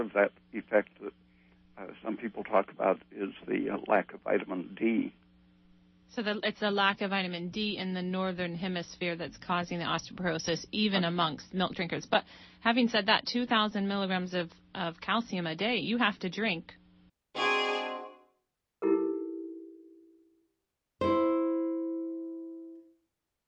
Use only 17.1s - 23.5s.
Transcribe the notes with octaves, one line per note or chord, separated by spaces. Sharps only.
G#3 C4 D4 F#4 G#4
D#4 E4 G4 A4 A#4
E4 C5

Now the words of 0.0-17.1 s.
of that effect that uh, some people talk about is the uh, lack of vitamin D. So the, it's a lack of vitamin D in the northern hemisphere that's causing the osteoporosis, even amongst milk drinkers. But having said that, 2,000 milligrams of, of calcium a day, you have to drink